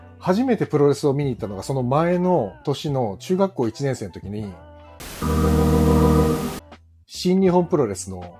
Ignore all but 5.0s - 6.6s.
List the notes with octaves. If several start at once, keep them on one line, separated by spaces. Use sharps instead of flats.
D#2 D#3 G3 A#3 B3